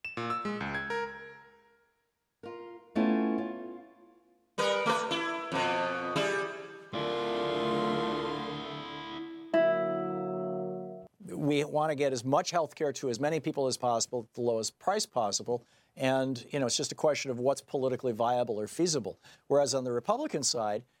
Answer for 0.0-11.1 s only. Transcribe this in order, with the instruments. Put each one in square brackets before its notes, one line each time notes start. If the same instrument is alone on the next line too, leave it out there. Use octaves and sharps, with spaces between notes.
[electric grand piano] E7
A#2
E6
G#3
C#2
G#6
A#4
[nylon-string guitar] F4 A#4
A3 B3 C#4 E4 F4
F4
[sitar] G3 A#4 B4
A3 B4
E4
F2 B2
G3 E4 G#4
[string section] D3 A3 C6 [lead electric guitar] E4 D5 [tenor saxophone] F4 [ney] A#4
[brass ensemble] D3 F#3 A#3 [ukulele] E4 [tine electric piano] E5